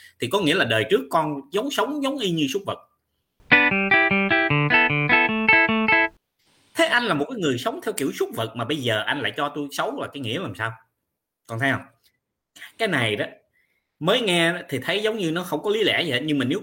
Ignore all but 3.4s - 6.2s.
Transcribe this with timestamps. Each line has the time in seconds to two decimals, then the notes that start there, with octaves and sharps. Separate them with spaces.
3.52 B3 D4 B4
3.71 G3
3.91 E4 G4
4.11 G3
4.31 E4 G4
4.50 D3
4.70 B3 E4 A4
4.90 D3
5.09 B3 E4 A4
5.29 A3
5.49 E4 A4
5.69 A3
5.88 E4 A4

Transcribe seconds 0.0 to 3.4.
thì có nghĩa là đời trước con giống sống giống y như súc vật